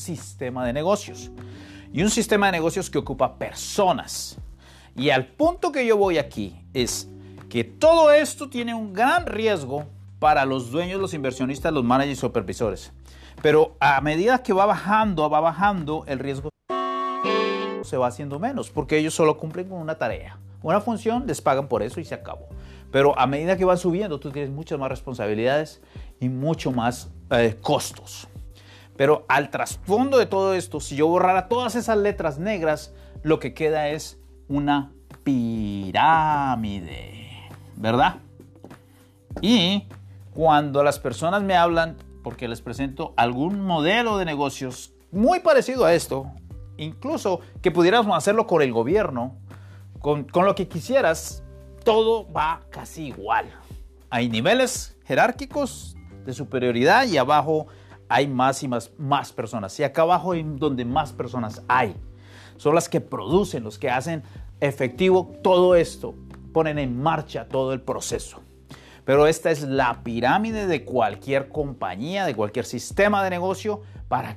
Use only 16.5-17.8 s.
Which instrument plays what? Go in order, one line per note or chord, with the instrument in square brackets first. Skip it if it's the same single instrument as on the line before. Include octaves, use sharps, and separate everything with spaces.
[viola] C4 [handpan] F#4 E5 [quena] C#6
[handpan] G3 C#4 B4 [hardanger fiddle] A3 [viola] G4 A4